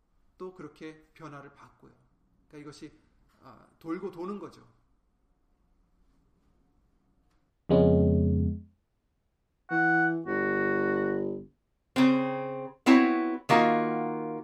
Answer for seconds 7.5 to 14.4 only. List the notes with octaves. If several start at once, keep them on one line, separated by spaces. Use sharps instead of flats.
F2 C#3 G#3 B3 C#4
E3 F#5
G1 F#4
C#3 C4
B3 C4 E4 F#4 C#5
D#3 A#3 F4 F#4